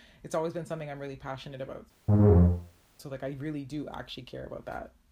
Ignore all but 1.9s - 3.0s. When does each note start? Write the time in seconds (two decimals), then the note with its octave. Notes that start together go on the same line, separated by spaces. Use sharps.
2.08 G#2
2.19 G#2
2.29 F2